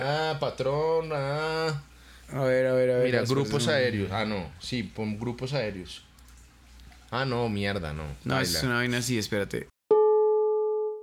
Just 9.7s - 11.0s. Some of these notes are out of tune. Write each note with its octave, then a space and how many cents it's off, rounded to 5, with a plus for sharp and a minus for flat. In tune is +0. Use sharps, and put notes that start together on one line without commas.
A4 -45